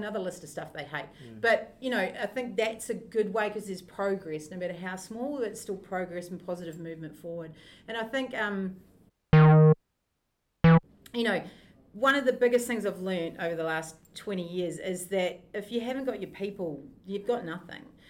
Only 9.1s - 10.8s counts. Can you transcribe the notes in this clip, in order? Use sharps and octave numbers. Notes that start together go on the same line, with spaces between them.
D#3
E3